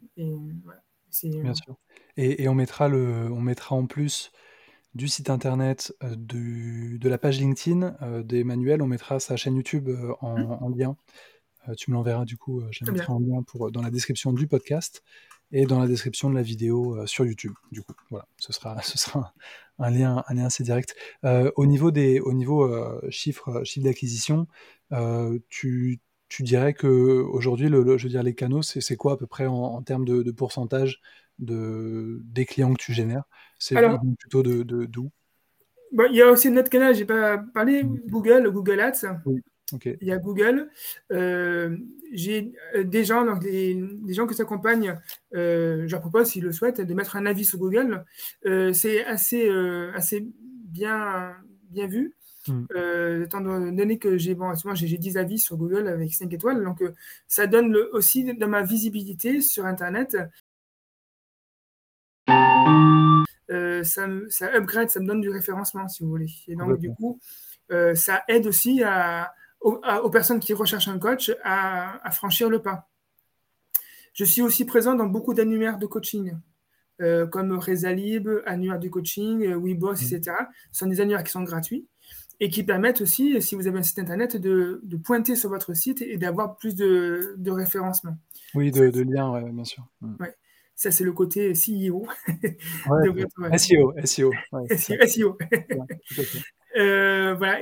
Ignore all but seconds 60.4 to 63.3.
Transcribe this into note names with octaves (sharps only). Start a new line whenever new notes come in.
C3 A5 A#5
D#3 D6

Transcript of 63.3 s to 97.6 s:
ça, ça upgrade, ça me donne du référencement si vous voulez. Et donc du coup, ça aide aussi à, aux, personnes qui recherchent un coach à, franchir le pas. Je suis aussi présent dans beaucoup d'annuaires de coaching, euh, comme Rezalib, annuaire de coaching, euh, WeBoss, mmh. etc. Ce sont des annuaires qui sont gratuits et qui permettent aussi, si vous avez un site internet, de, pointer sur votre site et d'avoir plus de, référencement. Oui, de, liens, bien sûr. Mmh. Ça, c'est le côté CEO. SEO, SEO. SEO. Voilà.